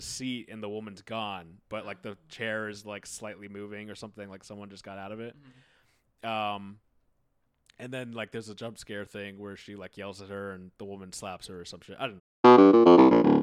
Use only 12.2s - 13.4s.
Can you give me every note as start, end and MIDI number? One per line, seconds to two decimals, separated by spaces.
12.44 12.53 47
12.57 12.71 43
12.73 12.85 46
12.85 12.94 41
12.97 13.09 36
13.11 13.21 34
13.23 13.38 26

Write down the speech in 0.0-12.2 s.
seat and the woman's gone but like the chair is like slightly moving or something like someone just got out of it. Um and then like there's a jump scare thing where she like yells at her and the woman slaps her or some shit. I don't